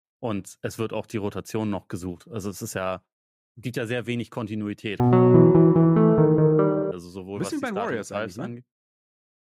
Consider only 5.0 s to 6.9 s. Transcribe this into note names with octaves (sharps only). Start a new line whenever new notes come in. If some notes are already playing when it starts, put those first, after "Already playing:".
Already playing: B2
F#3
E3
E3
E3
A3
D#3
D#3
G3